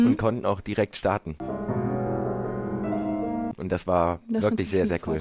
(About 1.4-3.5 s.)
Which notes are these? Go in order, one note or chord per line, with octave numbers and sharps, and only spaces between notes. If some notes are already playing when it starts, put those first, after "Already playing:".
Already playing: C2 F5
G#3
B2
C#4
C2
G#3
G#3
C2
G#2 E5
F5
G#2 E5
A#3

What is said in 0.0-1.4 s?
und konnten auch direkt starten.